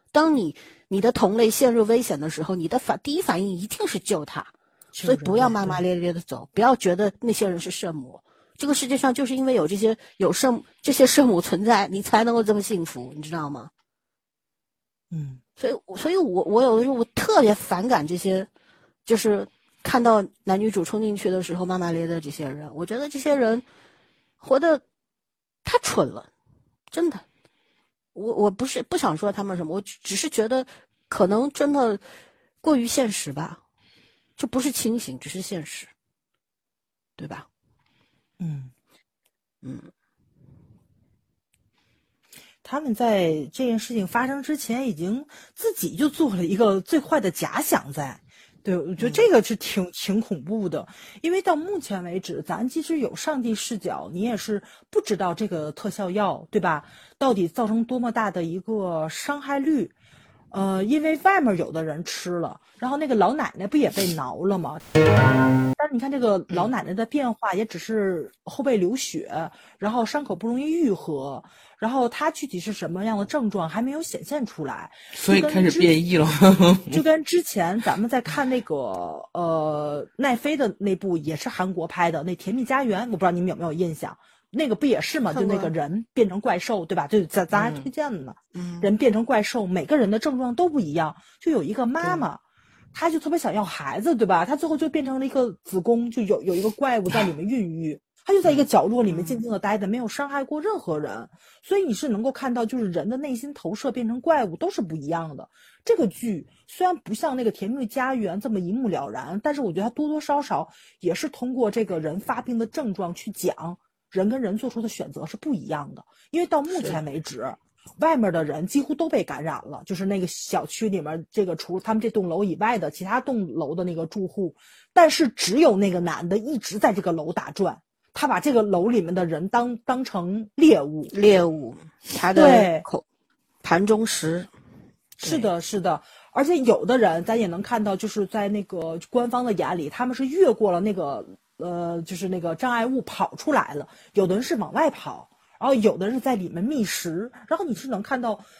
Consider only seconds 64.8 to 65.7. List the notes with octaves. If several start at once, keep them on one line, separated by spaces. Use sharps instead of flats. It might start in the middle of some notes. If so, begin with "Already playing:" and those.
D#3
G#2
C3